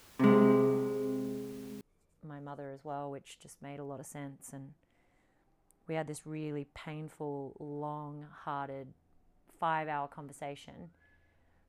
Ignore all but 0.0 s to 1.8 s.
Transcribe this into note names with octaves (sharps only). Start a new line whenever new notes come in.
C3 G#3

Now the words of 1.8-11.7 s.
my mother as well, which just made a lot of sense. And we had this really painful, long-hearted, five-hour conversation.